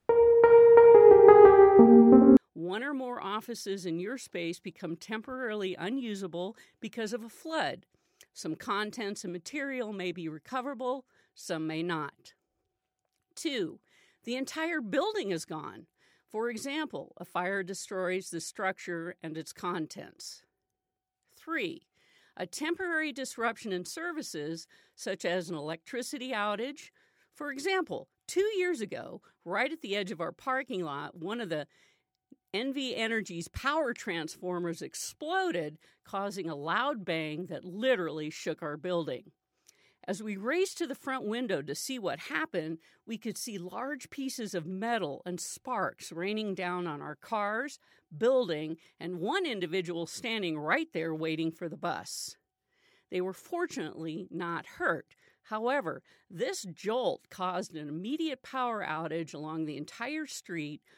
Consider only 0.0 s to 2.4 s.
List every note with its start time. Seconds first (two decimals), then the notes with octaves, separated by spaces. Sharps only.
0.09 A#4
0.44 A#4
0.77 A#4
0.95 G#4
1.11 G4
1.28 G#4
1.45 G4
1.79 A#3
2.12 C4
2.22 C#4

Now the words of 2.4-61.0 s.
one or more offices in your space become temporarily unusable because of a flood. Some contents and material may be recoverable, some may not. 2. The entire building is gone. For example, a fire destroys the structure and its contents. 3. A temporary disruption in services, such as an electricity outage. For example, two years ago, right at the edge of our parking lot, one of the NV Energy's power transformers exploded, causing a loud bang that literally shook our building. As we raced to the front window to see what happened, we could see large pieces of metal and sparks raining down on our cars, building, and one individual standing right there waiting for the bus. They were fortunately not hurt. However, this jolt caused an immediate power outage along the entire street,